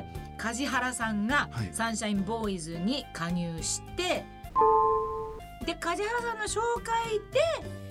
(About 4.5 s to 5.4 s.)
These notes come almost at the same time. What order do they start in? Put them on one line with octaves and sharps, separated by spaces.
C6 A5 A4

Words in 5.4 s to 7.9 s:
で梶原さんの紹介で